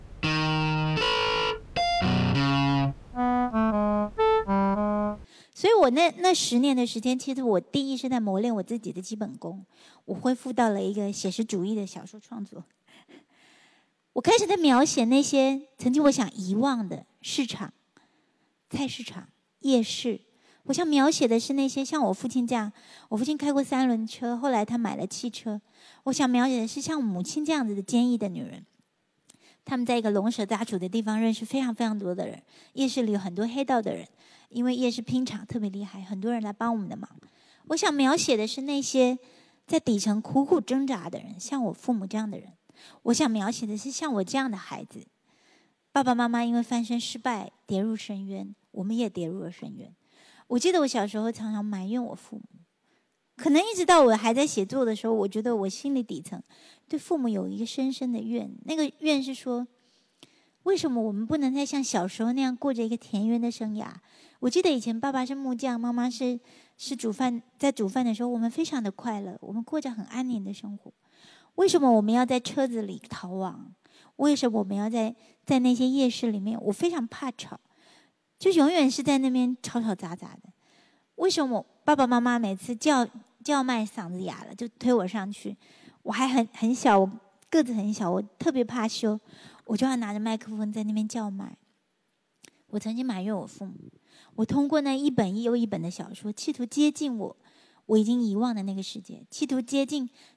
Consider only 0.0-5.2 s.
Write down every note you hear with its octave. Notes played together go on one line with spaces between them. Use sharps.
D#3
A4 B4
F5
F#2 B2
C#3
B3
A3
G#3
A4
G3
G#3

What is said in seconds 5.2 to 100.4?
所以我那那十年的时间，其实我第一是在磨练我自己的基本功，我恢复到了一个写实主义的小说创作。我开始在描写那些曾经我想遗忘的市场、菜市场、夜市。我想描写的是那些像我父亲这样，我父亲开过三轮车，后来他买了汽车。我想描写的是像母亲这样子的坚毅的女人，他们在一个龙蛇杂处的地方认识非常非常多的人。夜市里有很多黑道的人，因为夜市拼场特别厉害，很多人来帮我们的忙。我想描写的是那些在底层苦苦挣扎的人，像我父母这样的人。我想描写的是像我这样的孩子，爸爸妈妈因为翻身失败跌入深渊，我们也跌入了深渊。我记得我小时候常常埋怨我父母，可能一直到我还在写作的时候，我觉得我心里底层对父母有一个深深的怨。那个怨是说，为什么我们不能再像小时候那样过着一个田园的生涯？我记得以前爸爸是木匠，妈妈是是煮饭，在煮饭的时候，我们非常的快乐，我们过着很安宁的生活。为什么我们要在车子里逃亡？为什么我们要在在那些夜市里面？我非常怕吵。就永远是在那边吵吵杂杂的。为什么爸爸妈妈每次叫叫卖嗓子哑了就推我上去？我还很很小，我个子很小，我特别怕羞，我就要拿着麦克风在那边叫卖。我曾经埋怨我父母，我通过那一本又一本的小说，企图接近我我已经遗忘的那个世界，企图接近